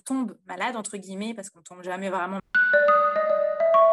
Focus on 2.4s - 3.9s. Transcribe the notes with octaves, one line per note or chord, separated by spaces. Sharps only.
F#6
D5
D#6
D#5
D5
E5
C#6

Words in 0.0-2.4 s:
tombent malades entre guillemets parce qu'on tombe jamais vraiment